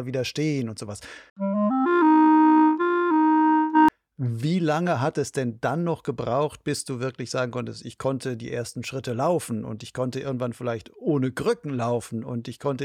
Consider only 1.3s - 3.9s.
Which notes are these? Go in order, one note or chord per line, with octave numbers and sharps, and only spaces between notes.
G3
G#3
C4
F4
D#4
F4
D#4
D#4